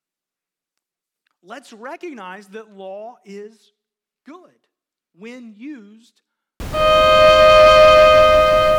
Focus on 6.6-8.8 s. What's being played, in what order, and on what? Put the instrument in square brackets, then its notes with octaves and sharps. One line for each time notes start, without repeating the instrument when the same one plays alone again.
[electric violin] C5 D#5